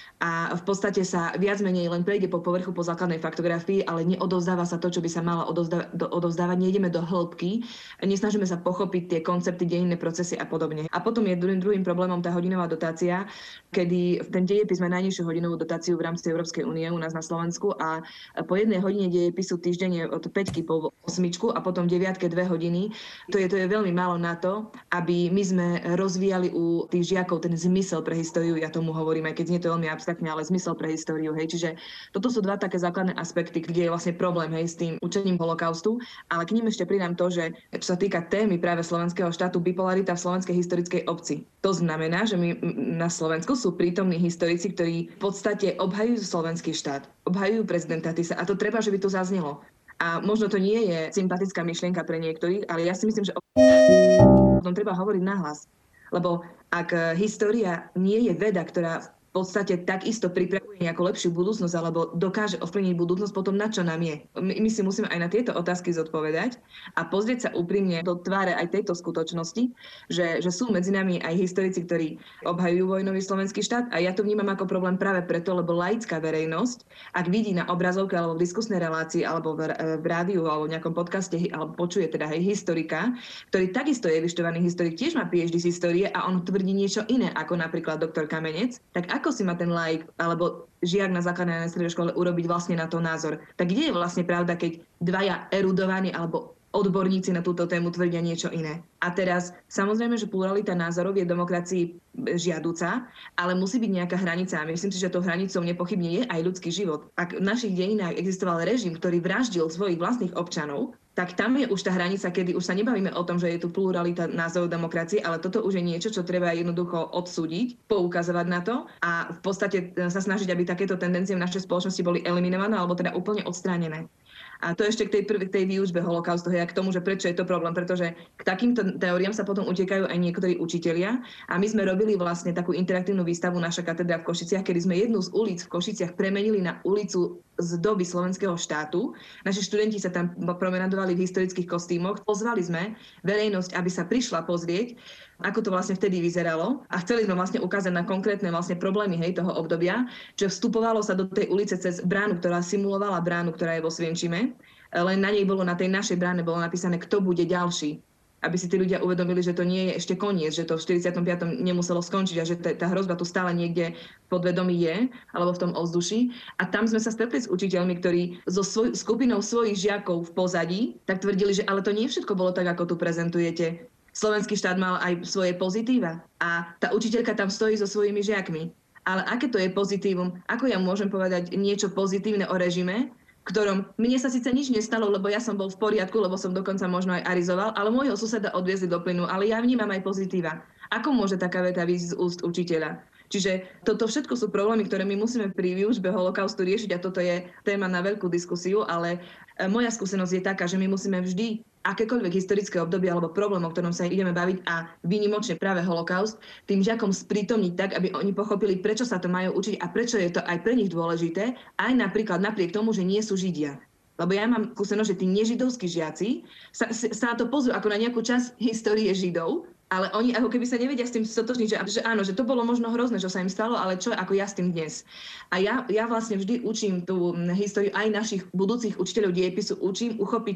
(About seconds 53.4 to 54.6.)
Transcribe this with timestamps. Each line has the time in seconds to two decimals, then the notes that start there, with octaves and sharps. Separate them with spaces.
53.56 C4 D#5
53.88 F#3
54.19 C2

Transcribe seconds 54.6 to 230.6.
tom treba hovoriť nahlas. Lebo ak história nie je veda, ktorá podstate takisto pripravuje nejakú lepšiu budúcnosť alebo dokáže ovplyvniť budúcnosť, potom na čo nám je? My, my si musíme aj na tieto otázky zodpovedať a pozrieť sa úprimne do tváre aj tejto skutočnosti, že, že sú medzi nami aj historici, ktorí obhajujú vojnový slovenský štát a ja to vnímam ako problém práve preto, lebo laická verejnosť, ak vidí na obrazovke alebo v diskusnej relácii alebo v, v rádiu alebo v nejakom podcaste alebo počuje teda hej historika, ktorý takisto je vyštovaný historik, tiež má PhD z histórie a on tvrdí niečo iné ako napríklad doktor Kamenec, tak ako si má ten like alebo žiak na základnej strednej škole urobiť vlastne na to názor? Tak kde je vlastne pravda, keď dvaja erudovaní alebo odborníci na túto tému tvrdia niečo iné. A teraz, samozrejme, že pluralita názorov je demokracii žiaduca, ale musí byť nejaká hranica. A myslím si, že tou hranicou nepochybne je aj ľudský život. Ak v našich dejinách existoval režim, ktorý vraždil svojich vlastných občanov, tak tam je už tá hranica, kedy už sa nebavíme o tom, že je tu pluralita názorov demokracie, ale toto už je niečo, čo treba jednoducho odsúdiť, poukazovať na to a v podstate sa snažiť, aby takéto tendencie v našej spoločnosti boli eliminované alebo teda úplne odstránené. A to ešte k tej, k tej výučbe holokaustu, hej, a k tomu, že prečo je to problém, pretože k takýmto teóriám sa potom utekajú aj niektorí učitelia. A my sme robili vlastne takú interaktívnu výstavu naša katedra v Košiciach, kedy sme jednu z ulic v Košiciach premenili na ulicu z doby slovenského štátu. Naši študenti sa tam promenadovali v historických kostýmoch. Pozvali sme verejnosť, aby sa prišla pozrieť, ako to vlastne vtedy vyzeralo. A chceli sme vlastne ukázať na konkrétne vlastne problémy hej, toho obdobia, že vstupovalo sa do tej ulice cez bránu, ktorá simulovala bránu, ktorá je vo Svienčime. Len na nej bolo, na tej našej bráne bolo napísané, kto bude ďalší aby si tí ľudia uvedomili, že to nie je ešte koniec, že to v 45. nemuselo skončiť a že tá hrozba tu stále niekde podvedomí je, alebo v tom ovzduši. A tam sme sa stretli s učiteľmi, ktorí so svoj, skupinou svojich žiakov v pozadí tak tvrdili, že ale to nie všetko bolo tak, ako tu prezentujete. Slovenský štát mal aj svoje pozitíva a tá učiteľka tam stojí so svojimi žiakmi. Ale aké to je pozitívum? Ako ja môžem povedať niečo pozitívne o režime, ktorom mne sa síce nič nestalo, lebo ja som bol v poriadku, lebo som dokonca možno aj arizoval, ale môjho suseda odviezli do plynu, ale ja vnímam aj pozitíva. Ako môže taká veta výjsť z úst učiteľa? Čiže toto všetko sú problémy, ktoré my musíme pri výučbe holokaustu riešiť a toto je téma na veľkú diskusiu, ale e, moja skúsenosť je taká, že my musíme vždy akékoľvek historické obdobie alebo problém, o ktorom sa ideme baviť a výnimočne práve holokaust, tým žiakom sprítomniť tak, aby oni pochopili, prečo sa to majú učiť a prečo je to aj pre nich dôležité, aj napríklad napriek tomu, že nie sú Židia. Lebo ja mám skúsenosť, že tí nežidovskí žiaci sa, sa na to pozrú ako na nejakú časť histórie Židov ale oni ako keby sa nevedia s tým stotožniť, že, že áno, že to bolo možno hrozné, čo sa im stalo, ale čo ako ja s tým dnes. A ja, ja vlastne vždy učím tú históriu aj našich budúcich učiteľov diepisu, učím uchopiť